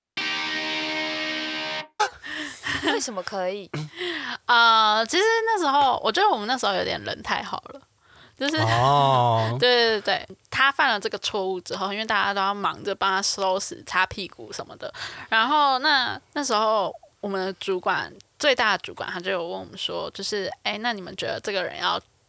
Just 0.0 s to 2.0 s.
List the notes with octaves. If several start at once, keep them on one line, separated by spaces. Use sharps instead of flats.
D#4 G4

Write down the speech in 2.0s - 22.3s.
为什么可以？啊，其实那时候我觉得我们那时候有点人太好了，就是。哦， 对对对，他犯了这个错误之后，因为大家都要忙着帮他收拾、擦屁股什么的，然后那那时候我们的主管最大的主管他就有问我们说，就是哎，那你们觉得这个人要